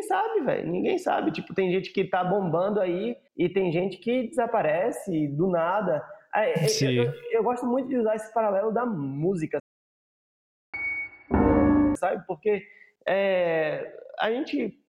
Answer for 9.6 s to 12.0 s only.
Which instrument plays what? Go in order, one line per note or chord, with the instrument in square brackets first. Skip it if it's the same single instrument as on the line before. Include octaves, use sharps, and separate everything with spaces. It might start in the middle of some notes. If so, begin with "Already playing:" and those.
[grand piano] C#7
[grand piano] G#1 D#2 [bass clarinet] D4
[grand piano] C#5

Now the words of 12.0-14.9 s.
sabe? Porque é, a gente,